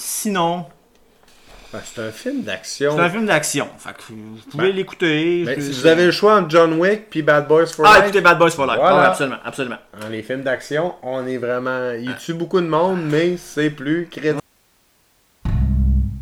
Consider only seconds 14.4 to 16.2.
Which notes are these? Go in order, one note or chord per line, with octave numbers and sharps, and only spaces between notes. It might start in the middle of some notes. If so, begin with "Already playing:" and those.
C2 G#2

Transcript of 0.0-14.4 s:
Sinon, Ben, c'est un film d'action. c'est un film d'action. Fait que vous pouvez Ben, l'écouter. Ben, si vous avez le choix entre John Wick puis Bad Boys for Ah, Life, écoutez Bad Boys for Life. Voilà. Ah absolument, absolument. dans les films d'action, on est vraiment. Il tue beaucoup de monde, mais c'est plus crédible.